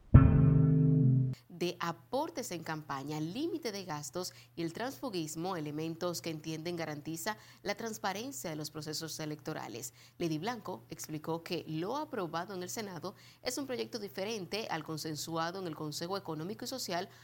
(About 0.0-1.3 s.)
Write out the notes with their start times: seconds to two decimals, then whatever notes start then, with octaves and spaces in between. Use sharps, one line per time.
0.14 C3 D#3 A3